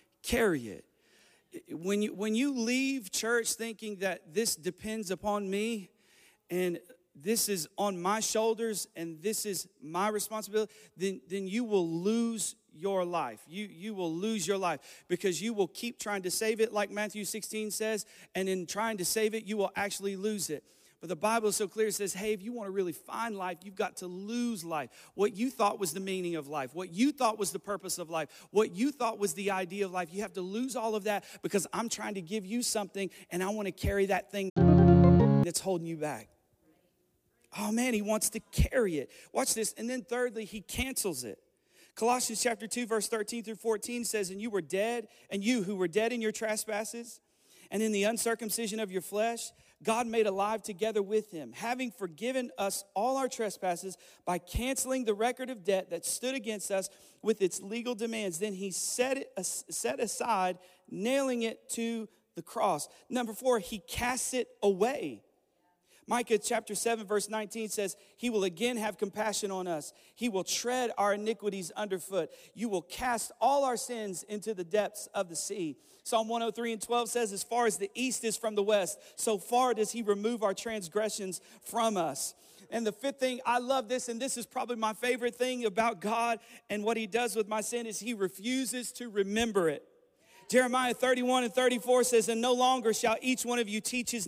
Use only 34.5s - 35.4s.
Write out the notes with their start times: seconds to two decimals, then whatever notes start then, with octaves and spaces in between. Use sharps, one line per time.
34.56 F2 C#3 F3 G4
34.68 D#4
34.78 G4
34.88 F4
35.04 C5
35.20 C#3 G#3 A#4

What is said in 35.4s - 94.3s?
that's holding you back. Oh man, he wants to carry it. Watch this. And then thirdly, he cancels it. Colossians chapter 2, verse 13 through 14 says, And you were dead, and you who were dead in your trespasses And in the uncircumcision of your flesh, God made alive together with him, having forgiven us all our trespasses by canceling the record of debt that stood against us with its legal demands. Then he set it set aside, nailing it to the cross. Number four, he casts it away. Micah chapter 7, verse 19 says, He will again have compassion on us. He will tread our iniquities underfoot. You will cast all our sins into the depths of the sea. Psalm 103 and 12 says, As far as the east is from the west, so far does He remove our transgressions from us. And the fifth thing, I love this, and this is probably my favorite thing about God and what He does with my sin, is He refuses to remember it. Jeremiah 31 and 34 says, And no longer shall each one of you teach his